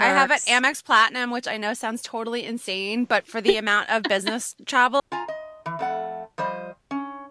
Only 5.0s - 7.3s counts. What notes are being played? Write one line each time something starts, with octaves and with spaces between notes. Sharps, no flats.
F4 G#5 A#5
D#5
E3
F2 A3 F#5
F3 G3 C5 D#5
C#4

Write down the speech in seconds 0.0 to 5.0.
I have an. Amex Platinum, which I know sounds totally insane, but for the amount of business travel